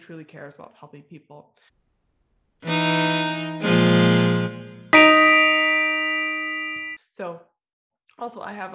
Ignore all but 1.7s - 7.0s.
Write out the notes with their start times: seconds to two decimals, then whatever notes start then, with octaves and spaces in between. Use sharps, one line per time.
2.63 E3 D#4
3.61 A#2 F3 G#3
4.93 D#4 B6 D7 F7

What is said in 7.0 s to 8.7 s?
So also i have